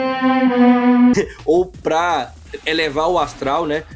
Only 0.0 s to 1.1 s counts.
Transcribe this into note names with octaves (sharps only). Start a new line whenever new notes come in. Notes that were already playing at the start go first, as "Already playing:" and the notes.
Already playing: C4
B3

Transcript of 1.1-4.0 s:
ou pra elevar o astral, né?